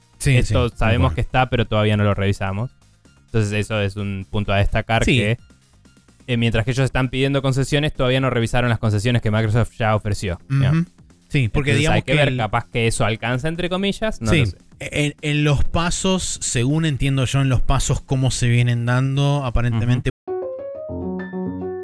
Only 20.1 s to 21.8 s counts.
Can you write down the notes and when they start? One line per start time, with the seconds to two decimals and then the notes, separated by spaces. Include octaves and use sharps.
20.28 F#4
20.42 C5
20.59 C#5
20.75 D#5
20.89 F1
21.02 F#3
21.19 A6
21.33 F#3
21.46 F#2
21.61 F#4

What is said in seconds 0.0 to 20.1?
Sí, esto sí, sabemos que está, pero todavía no lo revisamos. Entonces eso es un punto a destacar que mientras que ellos están pidiendo concesiones, todavía no revisaron las concesiones que Microsoft ya ofreció. Sí, porque Entonces digamos hay que, ver, el- capaz que eso alcanza entre comillas. No sí, lo sé. En, en los pasos, según entiendo yo, en los pasos cómo se vienen dando, aparentemente